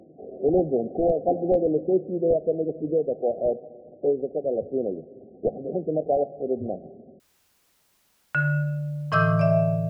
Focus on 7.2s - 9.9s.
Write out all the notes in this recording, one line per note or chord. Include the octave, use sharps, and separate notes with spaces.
D3
A2 E3 D#5 D6 E6 G6
D5 E5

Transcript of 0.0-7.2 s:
quluubuhum kuwa qalbigooda la soo siidaya kamida sideeda kooxood ee zakada la siinayo waxbixinta markaa wax furud maaha